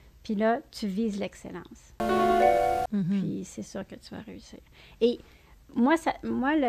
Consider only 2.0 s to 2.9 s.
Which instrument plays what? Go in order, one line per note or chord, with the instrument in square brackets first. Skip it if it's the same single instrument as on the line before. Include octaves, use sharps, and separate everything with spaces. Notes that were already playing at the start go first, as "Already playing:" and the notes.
Already playing: [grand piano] A3 F4 [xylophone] D5 F5
[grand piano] F#4
F4
F4
[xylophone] B4 D5 F#5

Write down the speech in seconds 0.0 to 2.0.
puis là, tu vises l'excellence.